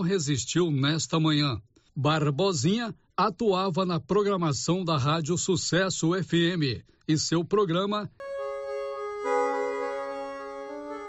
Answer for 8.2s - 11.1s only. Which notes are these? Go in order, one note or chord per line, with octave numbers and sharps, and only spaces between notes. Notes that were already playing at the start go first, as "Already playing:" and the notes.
Already playing: C#5
G#4
G#4
G#4
C#4 B4
G#4 B4
B4
C#4 C#5
C#4
G#4
D4
A4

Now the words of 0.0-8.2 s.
resistiu nesta manhã. Barbosinha atuava na programação da Rádio Sucesso FM e seu programa